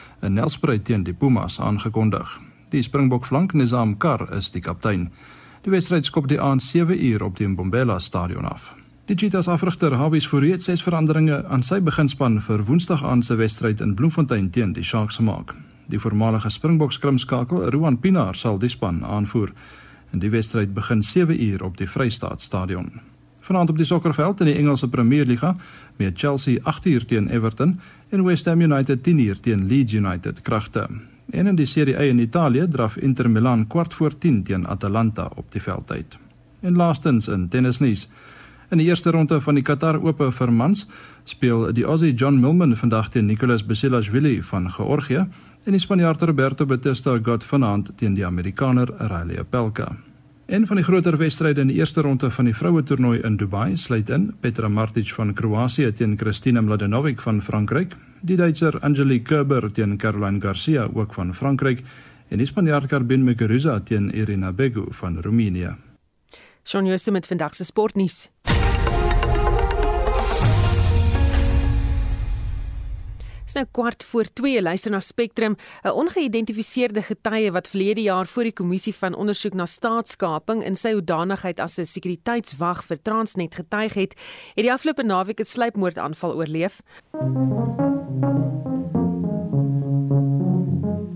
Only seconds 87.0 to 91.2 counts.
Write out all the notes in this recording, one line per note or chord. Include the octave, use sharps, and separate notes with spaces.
D#4
C3
C4
F2 G#3
A#3
D#3 C#4
C3
C#4
D#3
F2 C4
F2 A#3
D#3 G#3
C#3
C#3
C#3
F3 F#3
F#2
G#3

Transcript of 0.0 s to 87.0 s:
in Nelspruit teen die Pumas aangekondig. Die Springbok flank Nizam Kar is die kaptein. Die wedstryd skop die aand 7 uur op die Mbombela stadion af. Die Cheetahs afrigter Hawies Fourie het ses veranderinge aan sy beginspan vir Woensdag aand se wedstryd in Bloemfontein teen die Sharks gemaak. Die voormalige Springbok skrimskakel Roan Pinaar sal die span aanvoer en die wedstryd begin 7 uur op die Vrystaat Stadion. Vanaand op die sokkerveld in die Engelse Premier Liga met Chelsea 8 uur teen Everton en West Ham United 10 uur teen Leeds United kragte. En in die Serie A in Italië draf Inter Milan kwart voor 10 teen Atalanta op die veld uit. En laastens in tennisnuus. In die eerste ronde van die Qatar Ope vir mans speel die Aussie John Millman vandag teen Nicolas Basilashvili van Georgië en die Spanjaard Roberto Bautista got vanaand teen die Amerikaner Riley Opelka. Een van die groter wedstryde in die eerste ronde van die vroue toernooi in Dubai sluit in Petra Martic van Kroasie teen Kristina Mladenovic van Frankryk, die Duitser Angelique Kerber teen Caroline Garcia ook van Frankryk en die Spanjaard Carmen Muguruza teen Irina Begu van Roemenië. Shaun Jooste met vandag se sportnuus. Dis nou kwart voor 2 luister na Spectrum, 'n ongeïdentifiseerde getuie wat verlede jaar voor die kommissie van ondersoek na staatskaping in sy hoedanigheid as 'n sekuriteitswag vir Transnet getuig het, het die afgelope naweek 'n sluipmoordaanval oorleef.